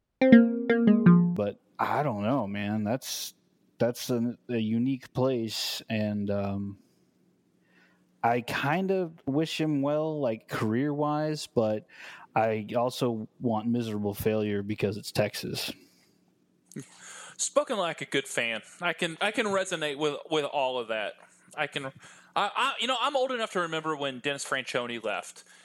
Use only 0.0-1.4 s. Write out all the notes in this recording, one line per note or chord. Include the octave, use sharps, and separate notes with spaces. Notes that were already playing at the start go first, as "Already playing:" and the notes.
C4
A#3
A#3
G#3
F3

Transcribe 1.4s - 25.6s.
But I don't know, man. That's that's a, a unique place, and um, I kind of wish him well, like career wise, but I also want miserable failure because it's Texas. Spoken like a good fan, I can I can resonate with with all of that. I can, I, I you know I'm old enough to remember when Dennis Franchione left